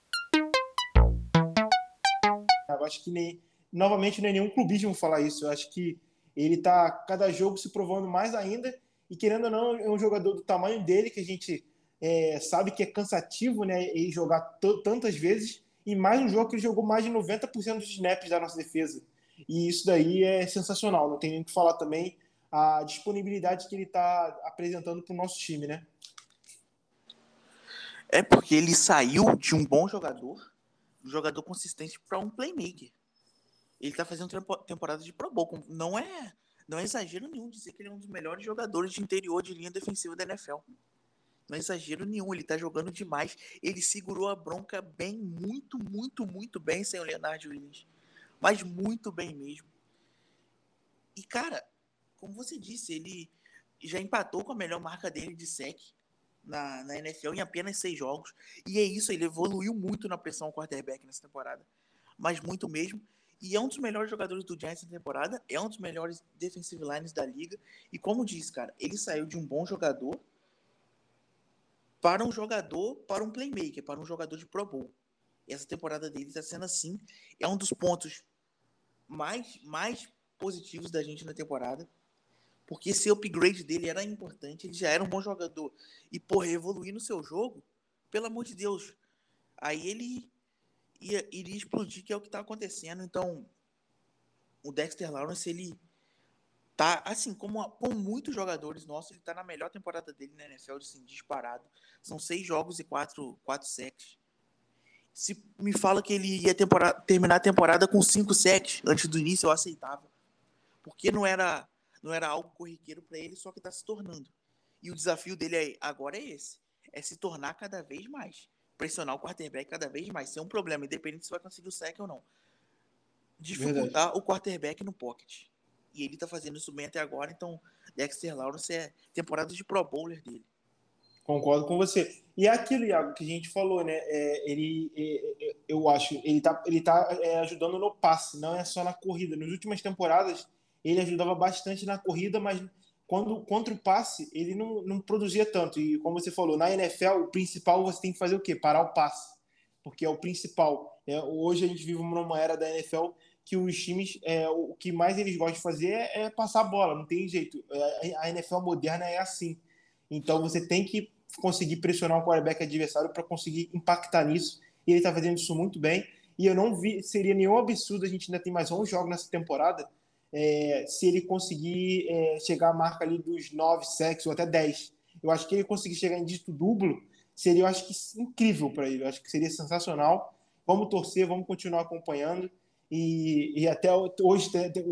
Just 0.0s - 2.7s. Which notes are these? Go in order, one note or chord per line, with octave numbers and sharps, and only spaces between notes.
F6
D#4
C5
B5
A#1
E3
A3
F#5
G5
G#3
F#5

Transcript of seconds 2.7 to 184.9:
Eu acho que, nem, novamente, não é nenhum clubismo falar isso. Eu acho que ele está, cada jogo, se provando mais ainda. E, querendo ou não, é um jogador do tamanho dele, que a gente é, sabe que é cansativo, né? E jogar tantas vezes. E mais um jogo que ele jogou mais de 90% dos snaps da nossa defesa. E isso daí é sensacional. Não tem nem o que falar também a disponibilidade que ele está apresentando para o nosso time, né? É porque ele saiu de um bom jogador, um jogador consistente, para um playmaker. Ele está fazendo temporada de Pro Bowl. Não é, não é exagero nenhum dizer que ele é um dos melhores jogadores de interior de linha defensiva da NFL. Não é exagero nenhum, ele está jogando demais. Ele segurou a bronca bem, muito, muito, muito bem sem o Leonard Williams. Mas muito bem mesmo. E, cara, como você disse, ele já empatou com a melhor marca dele de sec na, na NFL em apenas seis jogos. E é isso, ele evoluiu muito na pressão quarterback nessa temporada. Mas muito mesmo. E é um dos melhores jogadores do Giants na temporada, é um dos melhores defensive lines da liga. E como disse, cara, ele saiu de um bom jogador para um jogador, para um playmaker, para um jogador de Pro Bowl. Essa temporada dele está sendo assim. É um dos pontos mais, mais positivos da gente na temporada porque esse upgrade dele era importante, ele já era um bom jogador. E, porra, evoluir no seu jogo, pelo amor de Deus. Aí ele ia, iria explodir, que é o que está acontecendo. Então, o Dexter Lawrence, ele tá, assim, como, com muitos jogadores nossos, ele tá na melhor temporada dele na NFL, assim, disparado. São seis jogos e quatro, quatro sacks. Se me fala que ele ia terminar a temporada com cinco sacks antes do início, eu aceitava. Porque não era não era algo corriqueiro para ele, só que está se tornando. E o desafio dele agora é esse: é se tornar cada vez mais. Pressionar o quarterback cada vez mais. Ser um problema, independente se vai conseguir o sec ou não. Dificultar Verdade. o quarterback no pocket. E ele está fazendo isso bem até agora, então Dexter Lawrence é temporada de Pro Bowler dele. Concordo com você. E é aquilo, Iago, que a gente falou, né? É, ele, é, é, eu acho, ele tá, ele tá é, ajudando no passe, não é só na corrida. Nas últimas temporadas, ele ajudava bastante na corrida, mas quando contra o passe, ele não, não produzia tanto. E como você falou, na NFL, o principal você tem que fazer o quê? Parar o passe. Porque é o principal. É, hoje a gente vive numa era da NFL que os times, é, o que mais eles gostam de fazer é, é passar a bola, não tem jeito. É, a NFL moderna é assim. Então você tem que conseguir pressionar o quarterback adversário para conseguir impactar nisso. E ele está fazendo isso muito bem. E eu não vi, seria nenhum absurdo a gente ainda ter mais 11 jogos nessa temporada é, se ele conseguir é, chegar à marca ali dos 9 sacks ou até 10. Eu acho que ele conseguir chegar em dígito duplo seria, eu acho que incrível para ele. Eu acho que seria sensacional. Vamos torcer, vamos continuar acompanhando. E, e até hoje,